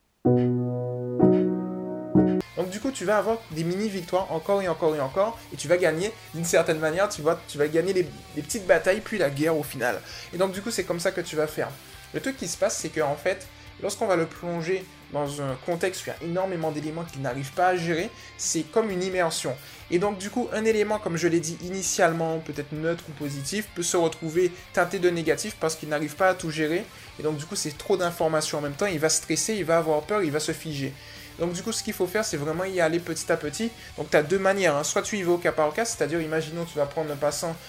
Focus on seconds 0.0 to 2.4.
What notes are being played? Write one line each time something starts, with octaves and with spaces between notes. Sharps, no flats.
B2 B3 F#4
F#3 D#4 F#4
F#3 D#4 F#4